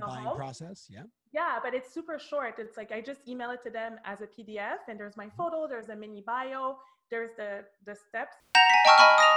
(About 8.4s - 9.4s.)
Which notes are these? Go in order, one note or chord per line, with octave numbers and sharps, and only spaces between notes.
F#5 A#5 G6 A#6 E7 F7
G#5 B6
D#5 G5 A5 C#6 E6 F6
D#5 G#5 B5 C#6 F6
D#6 A#6 F7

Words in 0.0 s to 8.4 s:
the home buying home. process. Yeah. Yeah, but it's super short. It's like I just email it to them as a PDF and there's my mm-hmm. photo, there's a mini bio, there's the the steps